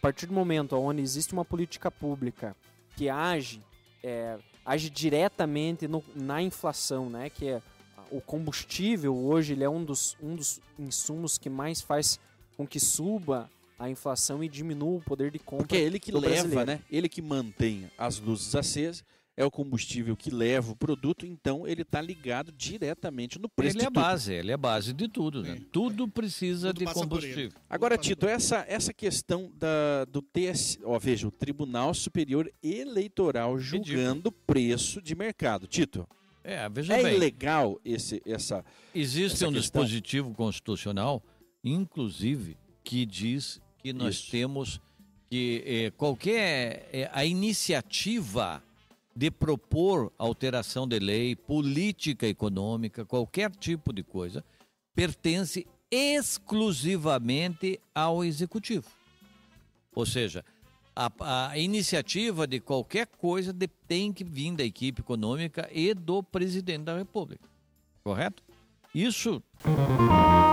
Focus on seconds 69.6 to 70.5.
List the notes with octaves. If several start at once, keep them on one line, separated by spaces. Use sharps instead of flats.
D#3
C#3
C3
A#2 F4
F2 G#2 D#4
F2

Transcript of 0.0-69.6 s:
partir do momento onde existe uma política pública que age, é, age diretamente no, na inflação, né? que é o combustível hoje ele é um dos, um dos insumos que mais faz com que suba a inflação e diminua o poder de compra. Porque é ele que leva, brasileiro. né? Ele que mantém as luzes acesas é o combustível que leva o produto, então ele está ligado diretamente no preço. Ele é a base, ele é a base de tudo, né? Tudo precisa tudo de combustível. Agora, Tito, essa, essa questão da, do TS, ó, veja, o Tribunal Superior Eleitoral julgando preço de mercado. Tito. É, veja é bem. ilegal esse, essa. Existe essa um questão? dispositivo constitucional, inclusive, que diz que nós Isso. temos que eh, qualquer eh, a iniciativa de propor alteração de lei, política econômica, qualquer tipo de coisa, pertence exclusivamente ao executivo. Ou seja, a, a, iniciativa de qualquer coisa tem que vir da equipe econômica e do presidente da República. Correto? Isso.